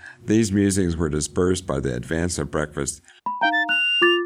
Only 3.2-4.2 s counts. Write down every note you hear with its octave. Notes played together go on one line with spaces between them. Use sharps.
B5
D#4 F5 G5 A#5
A6
F#6 F7
F4 D6 A6